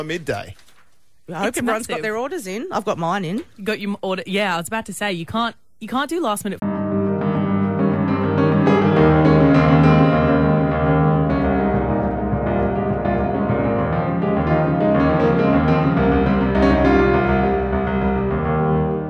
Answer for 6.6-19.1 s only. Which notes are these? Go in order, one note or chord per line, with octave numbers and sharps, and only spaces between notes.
G2 D#4
G2
G3
D#3
G2
G2
G3
D#3
G2 C#4
G2
G3 C4
D#3
G2 C#4
G2
G3 G#4
D#3
D#2 D#4
D#2
G#3 C#4
C#3
D#2 C4
D#2
G#3 C4
C#3
D#2
D#2
G#3
C#3
D#2
D#2
G#3
C#3
C2 C#4
C2
G#3 D#4
A#2
C2 D#4
C2
G#3
A#2
C2 F4
C2
G#3 G4
A#2
C2 F4
C2
G#3 C#4
A#2
G#3 C4
D#2
F3
C#3
G#3 G4
D#2
F4
F3 D#4
C#3
G#3 D#4
D#2
C#4
F3
A#3
C#3
G#3 C4
D#2
F3 C4
C#3
C2 A#3
C2
G3 C4
C3
C2 D#4
C#4
C2 D#4
G3 F4
C3
C2
C2
G3
C3
C2
C2
G3
C3
D#2
D#2
G3
D#3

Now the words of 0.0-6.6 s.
midday. I hope It's everyone's got massive. their orders in. I've got mine in. You got your order. Yeah, I was about to say you can't you can't do last minute